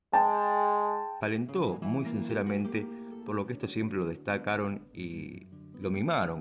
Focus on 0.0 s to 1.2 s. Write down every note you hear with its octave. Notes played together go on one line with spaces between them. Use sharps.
G#3 G5 A5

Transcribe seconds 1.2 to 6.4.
alentó muy sinceramente, por lo que esto siempre lo destacaron y lo mimaron